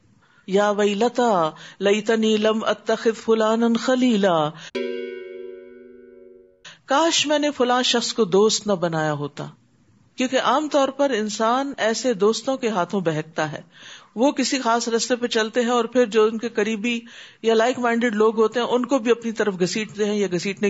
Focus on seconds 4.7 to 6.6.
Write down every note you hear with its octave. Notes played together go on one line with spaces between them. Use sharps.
B3 F#4 G4 A#4 C#5